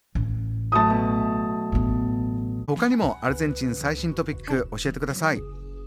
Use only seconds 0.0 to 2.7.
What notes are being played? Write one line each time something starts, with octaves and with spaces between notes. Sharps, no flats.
A1
E3 F#3 A3 A5 D#6
B2
A1 B3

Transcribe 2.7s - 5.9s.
他にもアルゼンチン最新トピック教えてください。